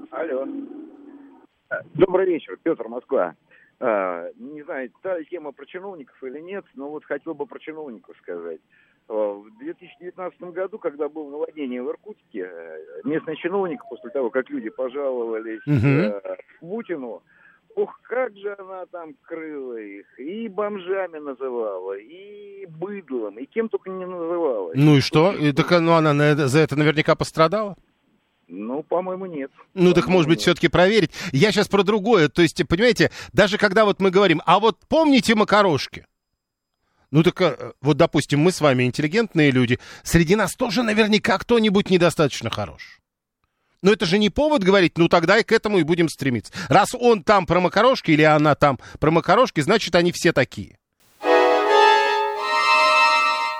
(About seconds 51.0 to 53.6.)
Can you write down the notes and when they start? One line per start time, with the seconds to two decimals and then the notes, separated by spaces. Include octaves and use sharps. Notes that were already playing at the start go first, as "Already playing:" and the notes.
51.24 D#4 F#4 G#4 B4 D#5 E5
51.66 G#4 A4 C#5 A5 A#5
52.40 D#5 A#5 C6 D6 E6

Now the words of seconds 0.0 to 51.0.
Алло. Добрый вечер, Петр, Москва. А, не знаю, та тема про чиновников или нет, но вот хотел бы про чиновников сказать. А, В 2019 году, когда было наводнение в Иркутске, э, местный чиновник, после того, как люди пожаловались э, Путину, ох, как же она там крыла их, и бомжами называла, и быдлом, и кем только не называла. Ну и что? И так, ну, она за это наверняка пострадала? Ну, по-моему, нет. Ну, так, может быть, все-таки проверить. Я сейчас про другое. То есть, понимаете, даже когда вот мы говорим, а вот помните макарошки? Ну, так э, вот, допустим, мы с вами интеллигентные люди. Среди нас тоже наверняка кто-нибудь недостаточно хорош. Но это же не повод говорить, ну тогда и к этому и будем стремиться. Раз он там про макарошки или она там про макарошки, значит, они все такие.